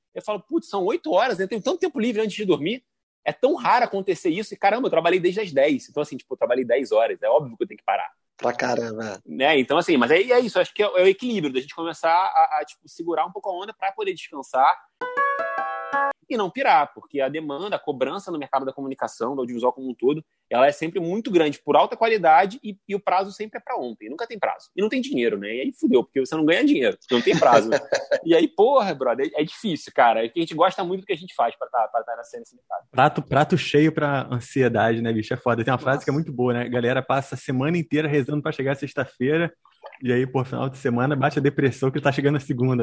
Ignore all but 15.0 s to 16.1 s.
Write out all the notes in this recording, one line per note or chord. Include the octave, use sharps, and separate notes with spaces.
B4
C#5
E5
G5
C#4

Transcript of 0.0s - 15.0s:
eu falo, putz, são oito horas, né? eu tenho tanto tempo livre antes de dormir. É tão raro acontecer isso, e caramba, eu trabalhei desde as 10. Então, assim, tipo, eu trabalhei 10 horas, é óbvio que eu tenho que parar. Pra caramba. Né? Então, assim, mas aí é isso, acho que é, é o equilíbrio da gente começar a, a tipo, segurar um pouco a onda para poder descansar